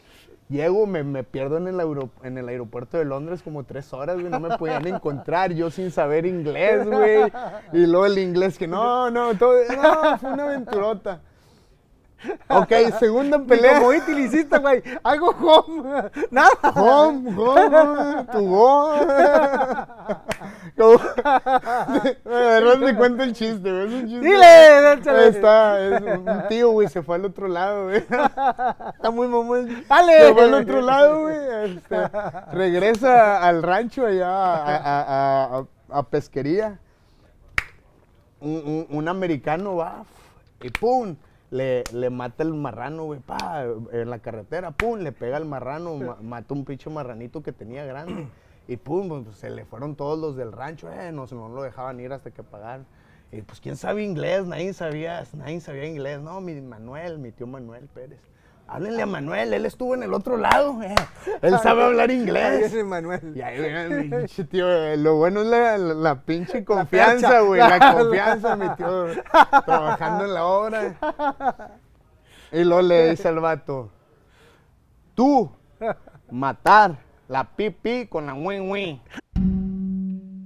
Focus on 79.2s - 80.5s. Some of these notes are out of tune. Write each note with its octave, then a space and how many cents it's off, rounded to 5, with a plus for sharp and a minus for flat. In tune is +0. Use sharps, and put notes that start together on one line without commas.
F#3 +45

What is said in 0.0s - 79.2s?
Llego, me, me pierdo en el, aero- en el aeropuerto de Londres como tres horas, güey, no me podían encontrar, yo sin saber inglés, güey. Y luego el inglés que no, no, todo, no, fue una aventurota. Ok, segunda Ni pelea. como Iti le hiciste, güey. Algo home. Nada. Home, home, tu home. Como- verdad te cuento el chiste, güey. Es un chiste. Dile, échale. Está, es un tío, güey, se fue al otro lado, güey. Está muy mamón. Dale. Se fue al otro lado, güey. este, regresa al rancho allá a, a- a- a- a pesquería. Un, un- un americano va y pum, le, le mata el marrano, güey, pa, en la carretera, pum, le pega al marrano, ma- mata un pinche marranito que tenía grande. Y pum, pues, se le fueron todos los del rancho, eh, no, no lo dejaban ir hasta que pagaran. Y pues, ¿quién sabe inglés? Nadie sabía, nadie sabía inglés. No, mi Manuel, mi tío Manuel Pérez. Háblenle a Manuel, él estuvo en el otro lado, eh. Él sabe hablar Ahí inglés. Manuel. Y ahí pinche tío, eh, lo bueno es la, la- la pinche confianza, güey, la, confianza, mi tío, trabajando en la obra. Y luego le dice al vato, tú, matar la pipi con la win win,